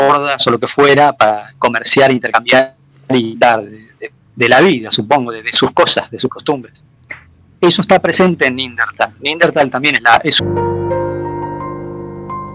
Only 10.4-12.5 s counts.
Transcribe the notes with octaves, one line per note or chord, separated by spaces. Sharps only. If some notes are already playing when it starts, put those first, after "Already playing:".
Already playing: G1 G2 F3 A#4
A#4
C5
A#5
A#5
C6
C6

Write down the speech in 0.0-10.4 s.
hordas o lo que fuera para comerciar, intercambiar y dar de, la vida, supongo, de, sus cosas, de sus costumbres. Eso está presente en Nindertal. Nindertal también es, la, es